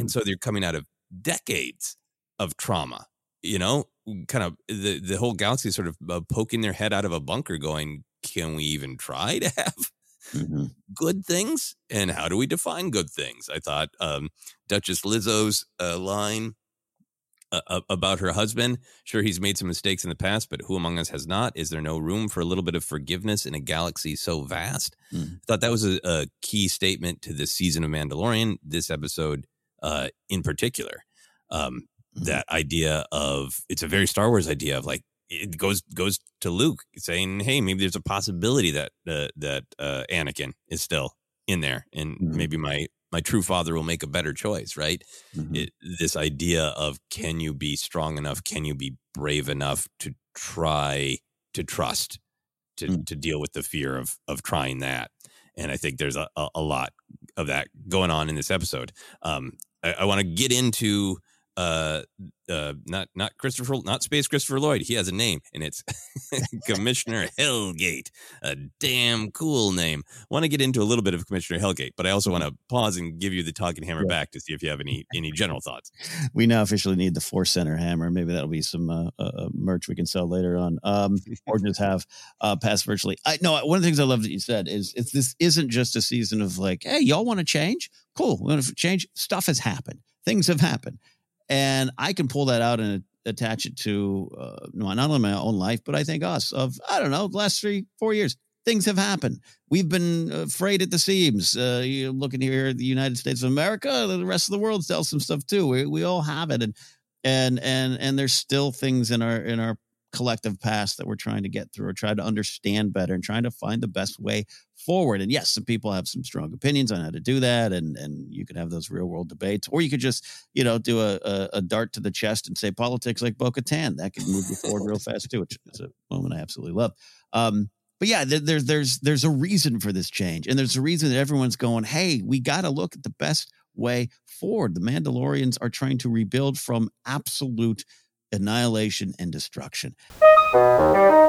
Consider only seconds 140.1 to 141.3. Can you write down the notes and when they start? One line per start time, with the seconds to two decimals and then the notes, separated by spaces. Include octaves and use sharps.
140.22 D#5
140.36 D#6
140.53 B2
140.78 D#2
140.94 G3
141.10 D#4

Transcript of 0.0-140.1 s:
And so they're coming out of decades of trauma, you know, kind of the, the whole galaxy sort of uh, poking their head out of a bunker going, can we even try to have mm-hmm. good things? And how do we define good things? I thought um, Duchess Lizzo's uh, line uh, about her husband. Sure, he's made some mistakes in the past, but who among us has not? Is there no room for a little bit of forgiveness in a galaxy so vast? Mm. I thought that was a, a, key statement to this season of Mandalorian, this episode uh, in particular. Um, mm-hmm. That idea of it's a very Star Wars idea of like it goes goes to Luke saying, "Hey, maybe there's a possibility that uh, that uh, Anakin is still in there, and mm-hmm. maybe my my true father will make a better choice." Right? Mm-hmm. It, this idea of can you be strong enough? Can you be brave enough to try to trust to mm-hmm. to deal with the fear of of trying that? And I think there's a, a, a lot of that going on in this episode. Um, I, I want to get into uh, uh, not not Christopher, not Space Christopher Lloyd. He has a name, and it's Commissioner Helgait. A damn cool name. Want to get into a little bit of Commissioner Helgait, but I also want to pause and give you the talking hammer yeah. back to see if you have any any general thoughts. We now officially need the Force Center hammer. Maybe that'll be some uh, uh, uh merch we can sell later on, um, or just have uh, pass virtually. I no. One of the things I love that you said is if this isn't just a season of like, hey, y'all want to change? Cool, we want to change. Stuff has happened. Things have happened and I can pull that out and attach it to uh, not only my own life, but I think us of I don't know the last three four years. Things have happened. We've been afraid at the seams. Uh, you looking here at the United States of America, the rest of the world tells some stuff too. We we all have it, and and and and there's still things in our in our collective past that we're trying to get through or try to understand better and trying to find the best way forward. And yes, some people have some strong opinions on how to do that, and and you could have those real world debates, or you could just you know do a, a, a dart to the chest and say politics like Bo-Katan. That could move you forward real fast too, which is a moment I absolutely love. Um, but yeah, there's there's there's a reason for this change, and there's a reason that everyone's going, hey, we got to look at the best way forward. The Mandalorians are trying to rebuild from absolute annihilation and destruction.